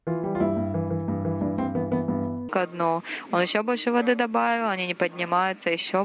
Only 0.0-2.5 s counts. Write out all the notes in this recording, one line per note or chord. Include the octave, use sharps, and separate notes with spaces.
E3 F4
G3
F4
G2 E4
G2
E3
E3
G2
E3
G2 D4
G2 C4
E3 B3
E3 B3
G2 B3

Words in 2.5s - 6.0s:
ко дну. Он еще больше воды добавил, они не поднимаются, еще